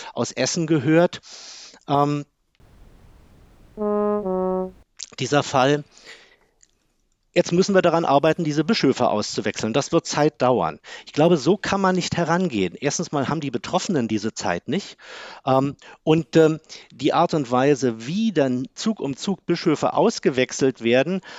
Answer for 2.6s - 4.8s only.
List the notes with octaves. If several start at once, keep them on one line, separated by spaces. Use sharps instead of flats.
G#3
F#3